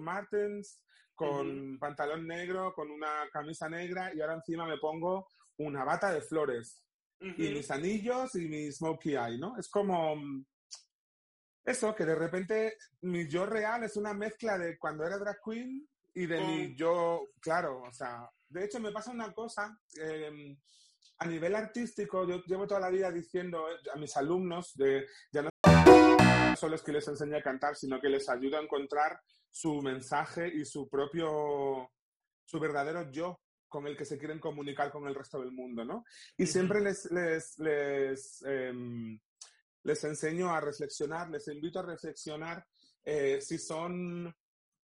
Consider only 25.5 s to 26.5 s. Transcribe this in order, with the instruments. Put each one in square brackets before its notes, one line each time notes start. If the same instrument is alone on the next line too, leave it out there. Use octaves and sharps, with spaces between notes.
[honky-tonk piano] E2 D5
D#4 F4 F#4 B4
B1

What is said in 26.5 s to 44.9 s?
solo es que les enseñe a cantar, sino que les ayudo a encontrar su mensaje y su propio, su verdadero yo con el que se quieren comunicar con el resto del mundo, ¿no? Y siempre les, les, les em, les enseño a reflexionar, les invito a reflexionar eh, si son,